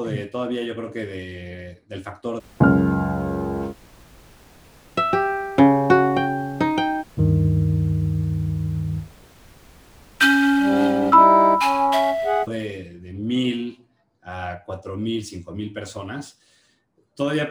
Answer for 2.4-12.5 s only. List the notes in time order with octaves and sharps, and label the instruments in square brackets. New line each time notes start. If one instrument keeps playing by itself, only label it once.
[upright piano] C#2 F#2 F6
[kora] E5
G4
C#3
F#4
G5
D#4
G5
[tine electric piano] D2 G2 D#3
[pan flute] C#4 [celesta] G6
[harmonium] G#2 G3
[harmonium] G3 D#4 E4 [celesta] B5 E6
[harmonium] C#4 [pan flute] G#5
[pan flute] E5
[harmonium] G#4 F#5